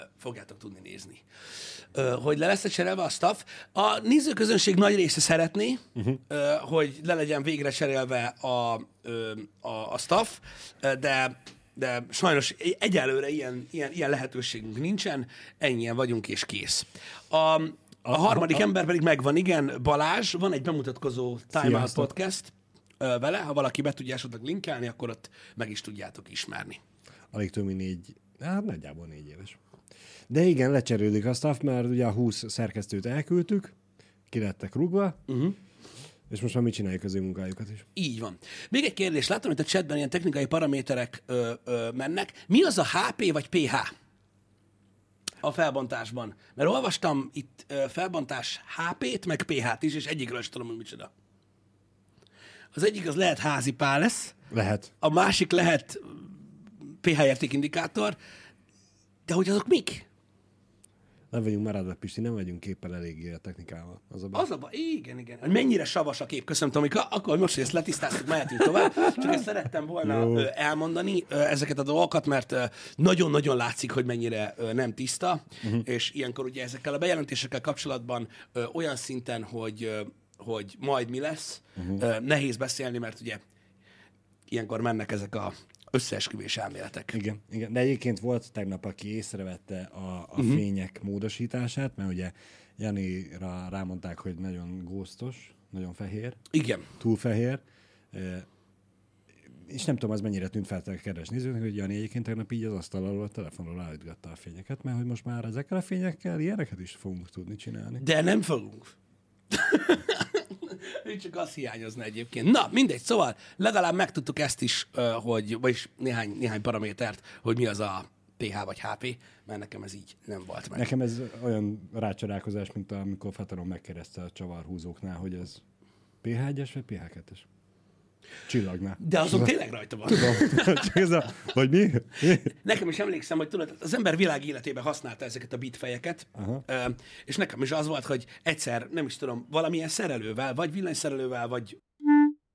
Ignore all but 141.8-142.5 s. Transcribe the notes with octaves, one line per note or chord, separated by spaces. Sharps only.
D4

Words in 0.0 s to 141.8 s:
fogjátok tudni nézni. Ö, hogy le lesz cserélve a staff. A nézőközönség nagy része szeretné, uh-huh. ö, hogy le legyen végre cserélve a, a, a staff, de de sajnos egyelőre ilyen, ilyen, ilyen lehetőségünk nincsen, ennyien vagyunk és kész. A, a harmadik ember pedig megvan, igen, Balázs, van egy bemutatkozó Time Out Sziasztok. Podcast ö, vele, ha valaki be tudja esetleg linkelni, akkor ott meg is tudjátok ismerni. Alig több mint négy, hát nagyjából négy éves. De igen, lecserélődik a staff, mert ugye a 20 szerkesztőt elküldtük, ki lettek rúgva, uh-huh. és most már mi csináljuk az ő munkájukat is. Így van. Még egy kérdés, látom, hogy a chatben ilyen technikai paraméterek ö, ö, mennek. Mi az a HP vagy PH a felbontásban? Mert olvastam itt ö, felbontás HP-t, meg PH-t is, és egyikről sem tudom, hogy micsoda. Az egyik az lehet házi pál lesz, Lehet. a másik lehet PH értékindikátor, de hogy azok mik? Nem vagyunk maradva, Pisti, nem vagyunk képpel eléggé a technikával. Az a baj. Az a baj, igen, igen. Hogy mennyire savas a kép, köszönöm Tomika, akkor most, hogy ezt letisztáztuk, mehetünk tovább. Csak ezt szerettem volna Jó. elmondani ezeket a dolgokat, mert nagyon-nagyon látszik, hogy mennyire nem tiszta, uh-huh. és ilyenkor ugye ezekkel a bejelentésekkel kapcsolatban olyan szinten, hogy, hogy majd mi lesz, uh-huh. nehéz beszélni, mert ugye ilyenkor mennek ezek a összeesküvés elméletek. Igen, igen, de egyébként volt tegnap, aki észrevette a, a uh-huh. fények módosítását, mert ugye Janira rámondták, hogy nagyon góztos, nagyon fehér, Igen. túl fehér, Eh, és nem tudom, az mennyire tűnt fel a kedves nézőknek, hogy Jani egyébként tegnap így az asztal alól a telefonról állítgatta a fényeket, mert hogy most már ezekkel a fényekkel ilyeneket is fogunk tudni csinálni. De nem fogunk. Ő csak azt hiányozna egyébként. Na, mindegy, szóval legalább megtudtuk ezt is, hogy, vagyis néhány, néhány paramétert, hogy mi az a PH vagy HP, mert nekem ez így nem volt meg. Nekem ez olyan rácsodálkozás, mint amikor Fataron megkérdezte a csavarhúzóknál, hogy ez PH1-es vagy PH2-es? Csillagnál. De azon tényleg rajta van. Csak ez a, hogy mi? Nekem is emlékszem, hogy tudod, az ember világ életében használta ezeket a bitfejeket, Aha. és nekem is az volt, hogy egyszer, nem is tudom, valamilyen szerelővel, vagy villanyszerelővel, vagy,